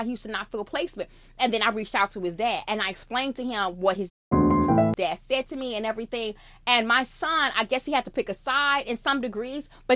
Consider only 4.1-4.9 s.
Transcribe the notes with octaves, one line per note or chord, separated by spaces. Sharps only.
E1 D2 D3 C6
C6
A2 E3 G5
E5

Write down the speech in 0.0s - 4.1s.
He used to not feel placement. And then I reached out to his dad and I explained to him what his